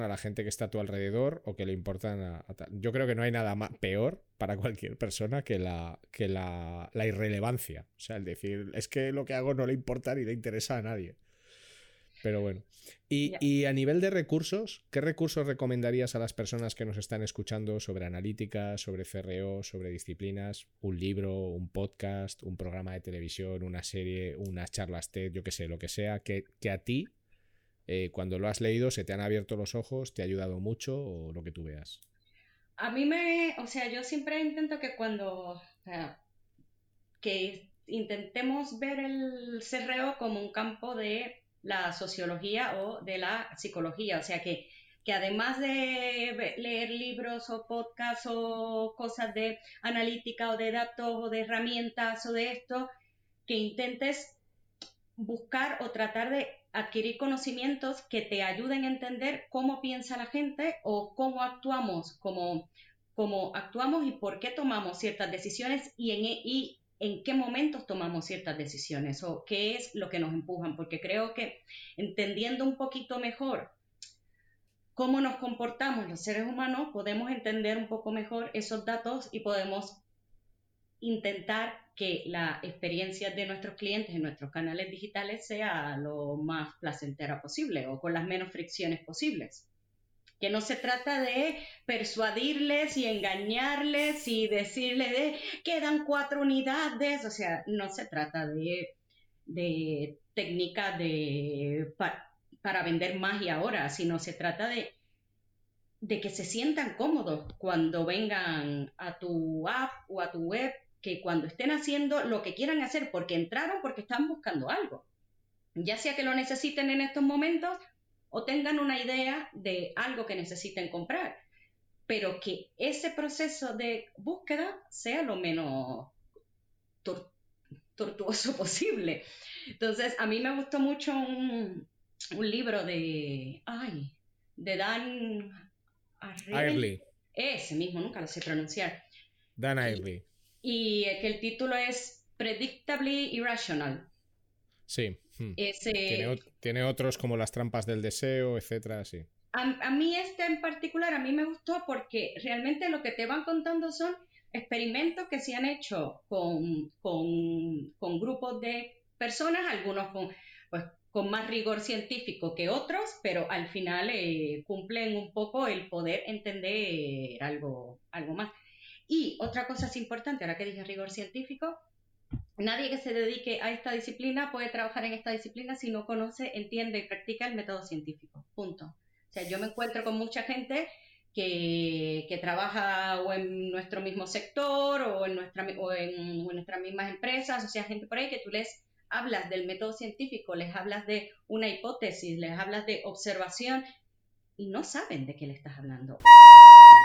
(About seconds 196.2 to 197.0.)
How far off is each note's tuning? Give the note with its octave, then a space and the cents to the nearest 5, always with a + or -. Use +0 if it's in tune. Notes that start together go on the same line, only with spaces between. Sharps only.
A#5 +40